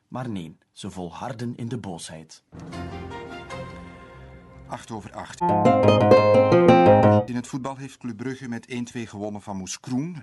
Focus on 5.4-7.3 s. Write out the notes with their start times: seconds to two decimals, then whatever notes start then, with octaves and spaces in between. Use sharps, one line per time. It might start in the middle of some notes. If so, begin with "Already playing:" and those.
Already playing: F3
5.49 G#2
5.65 C4 F5
5.83 G#2 D#5
6.00 G#2
6.11 C5
6.17 G#2
6.34 C4
6.52 F3
6.68 C4
6.86 G#2
7.03 G#2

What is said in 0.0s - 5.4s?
Maar nee, ze volharden in de boosheid. 8 over 8.